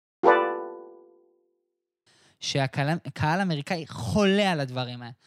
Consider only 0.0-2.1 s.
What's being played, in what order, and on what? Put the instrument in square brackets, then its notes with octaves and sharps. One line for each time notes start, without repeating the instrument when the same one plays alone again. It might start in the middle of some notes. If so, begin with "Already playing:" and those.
[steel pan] F4 G4 A4 B4 D5